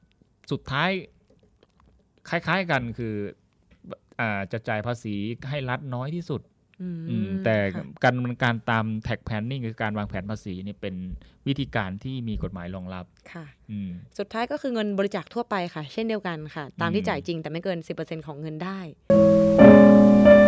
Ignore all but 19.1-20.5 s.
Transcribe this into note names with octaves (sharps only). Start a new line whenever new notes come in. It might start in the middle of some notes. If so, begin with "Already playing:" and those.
Already playing: G#2 E3 G#3 C#5
B2 G#3 C#4 D5
D5